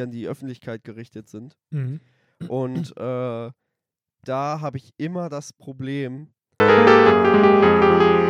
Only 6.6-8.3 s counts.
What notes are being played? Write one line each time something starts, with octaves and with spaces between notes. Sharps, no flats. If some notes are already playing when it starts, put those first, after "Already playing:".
Already playing: G#2 A4 B4
G#4 A#4
A#3
G4 A4
F#2 G#4
G4
G#3
G4
F2 G#4
G4
F3
G#4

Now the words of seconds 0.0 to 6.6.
an die Öffentlichkeit gerichtet sind. Mhm. Und äh, da habe ich immer das Problem,